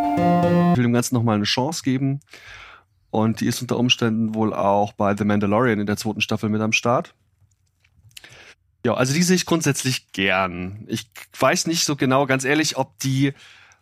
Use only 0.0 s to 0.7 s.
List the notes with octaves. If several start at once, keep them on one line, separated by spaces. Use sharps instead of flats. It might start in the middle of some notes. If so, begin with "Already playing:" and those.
Already playing: D4 F5
F3
F3